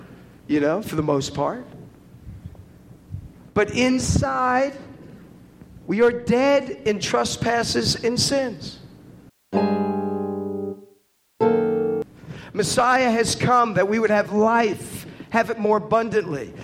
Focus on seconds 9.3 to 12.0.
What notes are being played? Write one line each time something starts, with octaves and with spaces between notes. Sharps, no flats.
G2 G3 G#3 G#4 G#5
F#2 D#3 A#3 A4